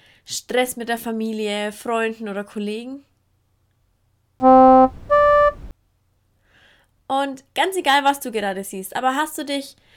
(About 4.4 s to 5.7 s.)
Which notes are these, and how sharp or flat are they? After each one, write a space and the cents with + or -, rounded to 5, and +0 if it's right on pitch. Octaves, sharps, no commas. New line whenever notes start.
C4 -10
D5 -5